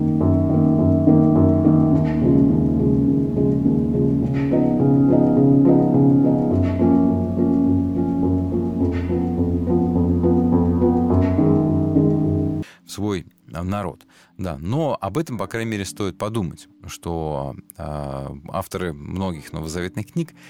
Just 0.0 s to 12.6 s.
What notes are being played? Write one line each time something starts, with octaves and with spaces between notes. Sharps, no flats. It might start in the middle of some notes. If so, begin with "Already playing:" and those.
Already playing: F#2 D#3 A#3
F#2
D#3 A#3
F#2
D#3 A#3
F#2
D#3 A#3
D#2
C#3 F3 G#3
D#2
C#3 F3 G#3
D#2
C#3 F3 G#3
D#2
C#3 F3 G#3
C#3
F3 B3 D#4
C#3
F3 B3 D#4
C#3
F3 B3 D#4
C#3
F3 B3 D#4
F#2
F3 A#3 C#4
F#2
F3 A#3 C#4
F#2
F3 A#3 C#4
F#2
F3 A#3 C#4
F2
F3 B3
F2
F3 B3
F2
F3 B3
F2
F3 B3
F#2
D#3 G#3
F#2
D#3 G#3
F#2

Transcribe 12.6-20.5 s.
в свой а, народ. Да, но об этом, по крайней мере, стоит подумать, что э, авторы многих новозаветных книг